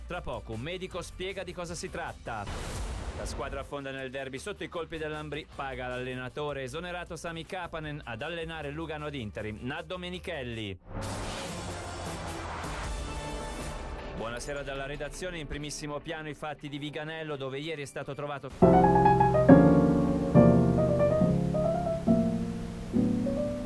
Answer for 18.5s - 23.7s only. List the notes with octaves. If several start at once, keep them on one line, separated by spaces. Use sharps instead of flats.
C2 C3 F3 E5
F#5
G#5
G#5
G#5
G#5
D#5
D#2 D3 F3 A#3 C#4 C#5
E2 C3 F3 A#3 D5
D#5
D5
D5
D#5
C#2 C#3 F3
D#5
E5
F5
E5
A2 F3 A#3 E5
A2 F#3 B3 D4
C#5
D5